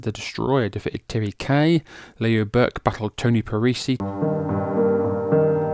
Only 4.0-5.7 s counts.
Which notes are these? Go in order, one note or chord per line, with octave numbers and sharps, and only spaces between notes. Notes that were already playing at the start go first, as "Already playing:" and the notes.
Already playing: G2
D#3
G2
A#3
G2
D#3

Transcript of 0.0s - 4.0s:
The Destroyer defeated Terry Kay. Leo Burke battled Tony Parisi